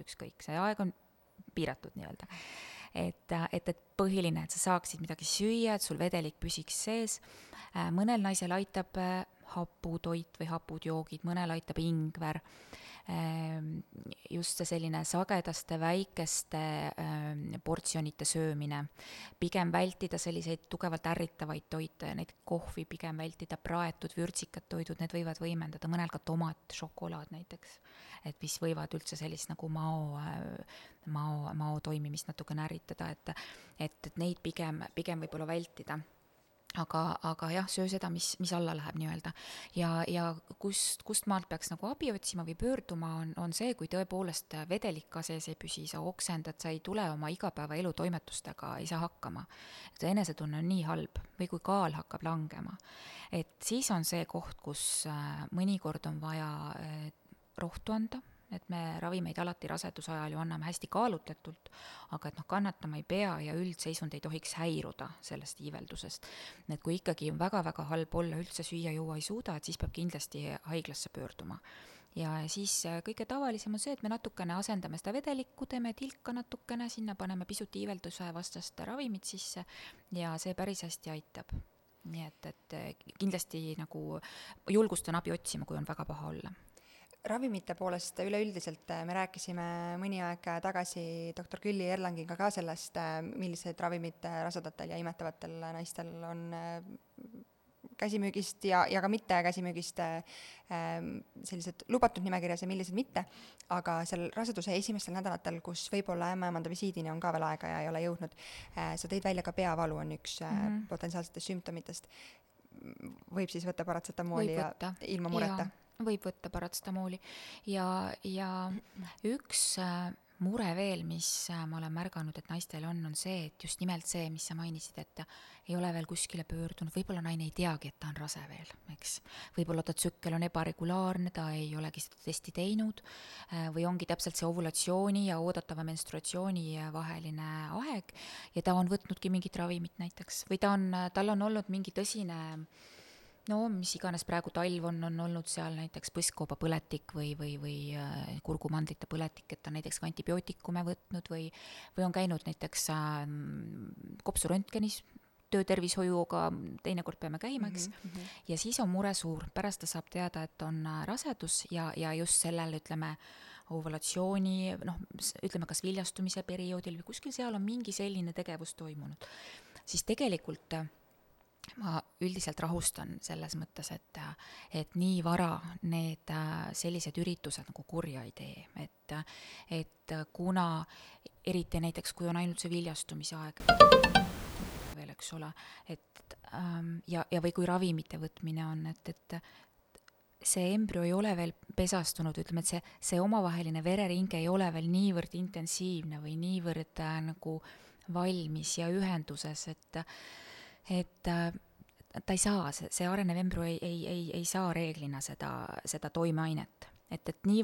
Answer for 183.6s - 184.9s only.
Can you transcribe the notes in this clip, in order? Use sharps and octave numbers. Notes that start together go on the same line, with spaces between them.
F5
D5
C5
A5
G5